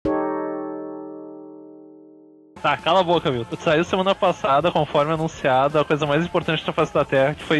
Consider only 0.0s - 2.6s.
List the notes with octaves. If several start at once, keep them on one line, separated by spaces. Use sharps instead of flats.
D#4 G4 A4 C#5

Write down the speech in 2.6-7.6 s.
Tá, cala a boca, Vilto. Saiu semana passada, conforme anunciado, a coisa mais importante da face da Terra, que foi